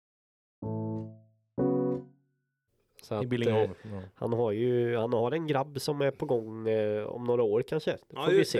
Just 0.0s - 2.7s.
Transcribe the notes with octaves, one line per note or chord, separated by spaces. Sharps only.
A2 E3 A3
C#3 F#3 B3 F#4